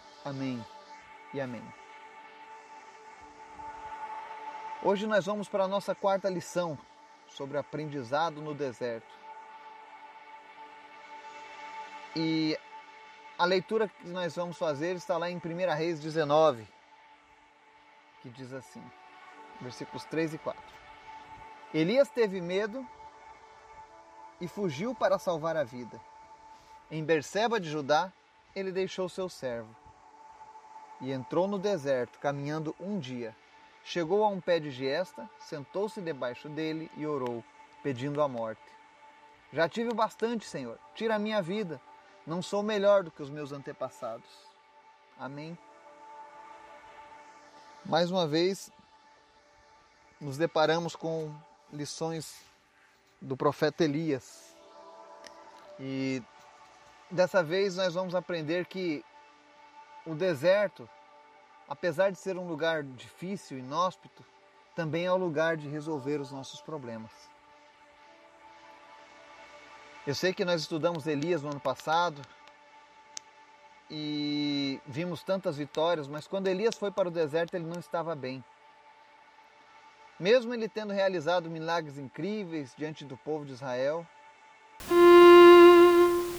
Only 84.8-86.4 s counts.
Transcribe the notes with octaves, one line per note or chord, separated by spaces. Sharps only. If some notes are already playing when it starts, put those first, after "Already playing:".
F4